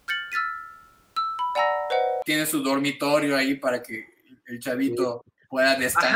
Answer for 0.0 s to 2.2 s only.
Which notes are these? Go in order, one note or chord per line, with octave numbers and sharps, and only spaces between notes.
F6 G6 A6 C#7 F#7
E6 F6 A6 B6 D#7
E6
B5
D5 F#5 G#5 A#5 E6 A#6
B4 C5 D#5 F#5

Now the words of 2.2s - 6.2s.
tiene su dormitorio ahí para que el chavito pueda descansar.